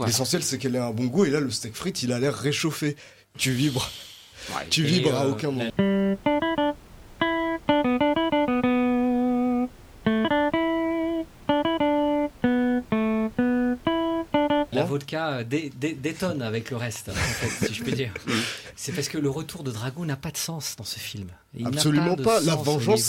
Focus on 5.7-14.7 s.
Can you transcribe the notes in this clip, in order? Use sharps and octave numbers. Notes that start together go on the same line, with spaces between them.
G3
D4
E4
D4
E4
D4
B3
D4
E4
D4
B3
B3
A3
E4
D4
E4
D4
E4
D4
B3
A3
B3
E4
D4
D4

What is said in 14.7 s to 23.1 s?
La, vodka détonne avec le reste, en fait, si je peux dire. C'est parce que le retour de Drago n'a pas de sens dans ce film. Il Absolument pas. La vengeance.